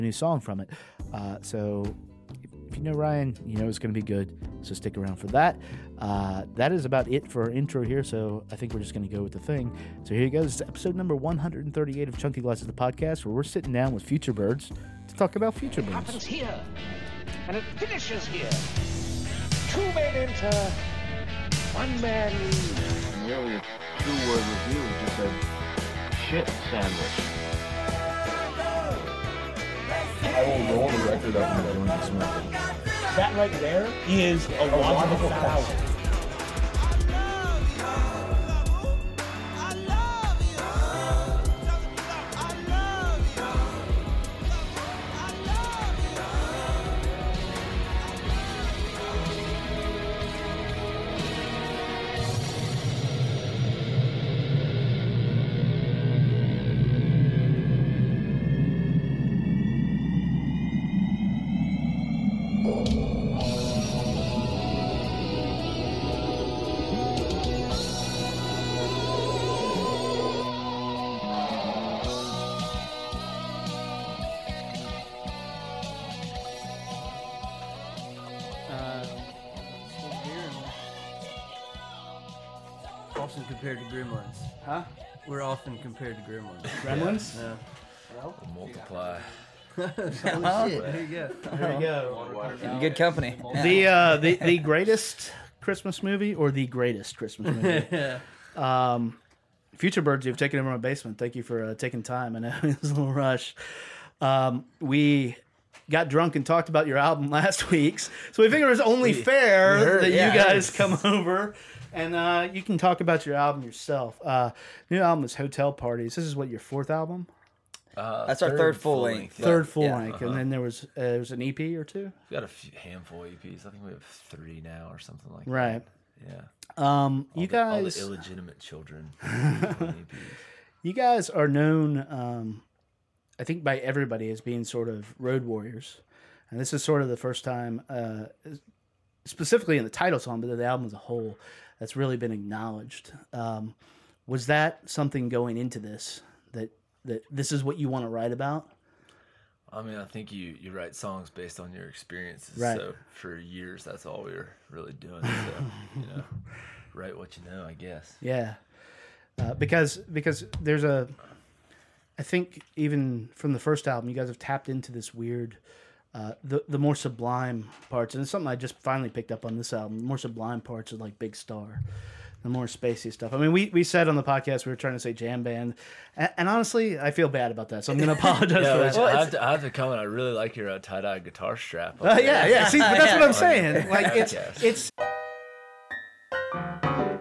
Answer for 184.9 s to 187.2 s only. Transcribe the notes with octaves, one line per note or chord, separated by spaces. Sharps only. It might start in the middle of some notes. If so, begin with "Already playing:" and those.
B4 D#5 G5
A6 A#6
C5 F6 F#6 A#6
D#2 F3 D6
D2 C4 C#4 C#6 D#6
D3 G3 G#3 F#4 B4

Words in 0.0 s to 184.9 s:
a new song from it. Uh, so if you know Ryan, you know it's going to be good. So stick around for that. Uh, that is about it for our intro here. So I think we're just going to go with the thing. So here you go. This is episode number 138 of Chunky Glasses, the podcast, where we're sitting down with Future Birds to talk about Future Birds. happens here, and it finishes here. Two men enter, one man leaves. The earlier two-word review just said shit sandwich. I will roll the record up and can smell it. That right there is a logical fallacy. often compared to Gremlins. Huh? We're often compared to Gremlins. Gremlins? Yeah. Multiply. There you go. There you go. In good company. The, uh, the, the greatest Christmas movie or the greatest Christmas movie? Um, Future Birds, you've taken over my basement. Thank you for uh, taking time. I know it was a little rush. Um, we got drunk and talked about your album last week, so we figured it was only fair heard- that yeah, you guys was- come over and uh, you can talk about your album yourself. Uh, new album is Hotel Parties. This is what your fourth album, Uh, That's our third full length. yeah. third full yeah, length, and then there was uh, there was an EP or two, We've got a few, handful of EPs. I think we have three now or something like right? that. Right. Yeah. Um, All you the, all the illegitimate children. EPs. you guys are known, um, I think, by everybody as being sort of road warriors, and this is sort of the first time, uh, specifically in the title song, but the album as a whole, that's really been acknowledged. Um, was that something going into this that that this is what you want to write about? I mean, I think you, you write songs based on your experiences. Right. So for years, that's all we were really doing. So, you know, write what you know, I guess. Yeah, uh, because because there's a, I think even from the first album, you guys have tapped into this weird, uh, the the more sublime parts, and it's something I just finally picked up on this album. The more sublime parts of like Big Star, the more spacey stuff. I mean, we we said on the podcast we were trying to say jam band, and, and honestly, I feel bad about that, so I'm going to apologize Yeah, for that. I, have to, I have to comment. I really like your uh, tie dye guitar strap. Uh, yeah, yeah. See, but that's what I'm saying. Like it's it's